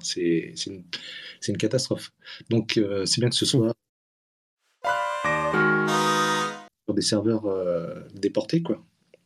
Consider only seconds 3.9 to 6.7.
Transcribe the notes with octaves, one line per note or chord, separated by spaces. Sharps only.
C5 D5 F5 B5 F#6
D#2 D6 A#6
D#3 G#3 F#4 F6
B3 D#4 F4 A#5